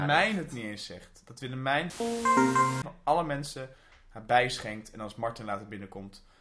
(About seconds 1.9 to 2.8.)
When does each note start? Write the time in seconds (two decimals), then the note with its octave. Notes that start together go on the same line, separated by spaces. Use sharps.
2.00 A#3
2.25 C5
2.37 C3 A#4
2.55 C5